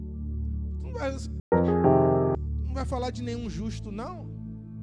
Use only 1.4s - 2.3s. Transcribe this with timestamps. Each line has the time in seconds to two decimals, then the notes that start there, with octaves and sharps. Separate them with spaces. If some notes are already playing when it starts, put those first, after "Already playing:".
1.52 F2 A#4
1.68 G#4
1.84 C3 D#3 G4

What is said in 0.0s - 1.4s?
Tu não vai,